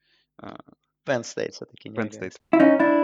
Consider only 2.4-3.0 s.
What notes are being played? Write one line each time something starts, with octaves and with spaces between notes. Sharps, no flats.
E4
C#4 D#4
D4 E4